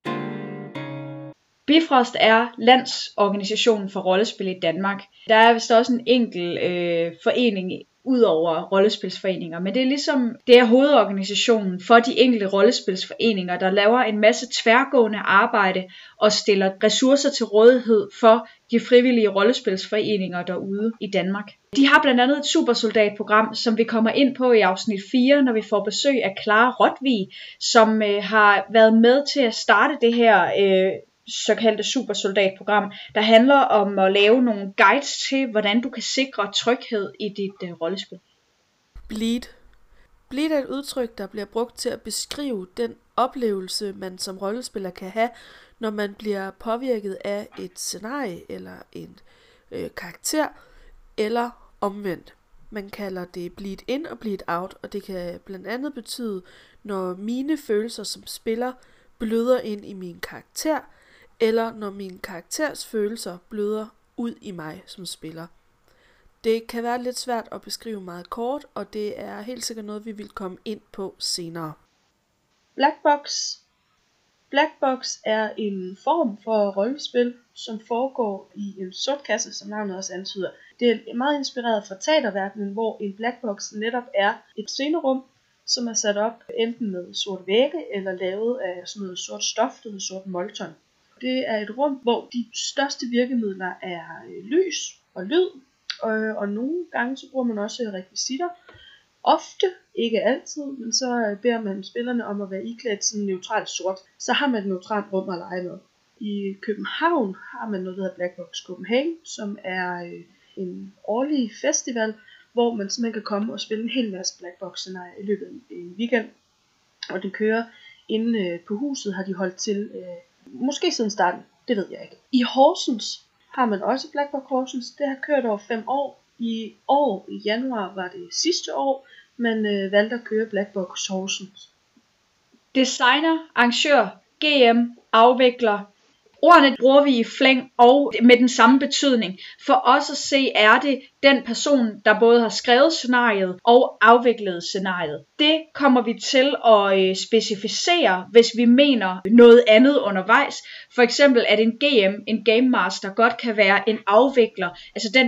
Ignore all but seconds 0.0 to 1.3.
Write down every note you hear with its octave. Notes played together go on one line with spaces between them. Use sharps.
D3 G3 G#3 A#3 F4 C5
C#3 C#4 D#4